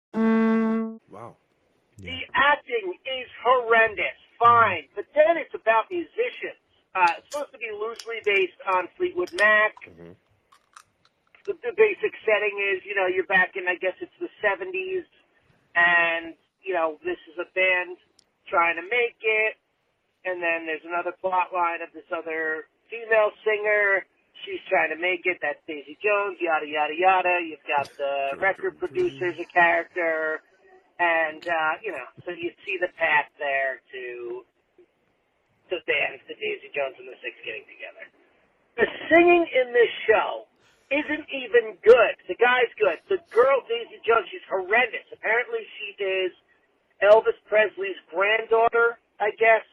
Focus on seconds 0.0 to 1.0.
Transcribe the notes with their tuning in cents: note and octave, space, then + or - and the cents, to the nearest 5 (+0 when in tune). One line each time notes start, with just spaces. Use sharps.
A3 +30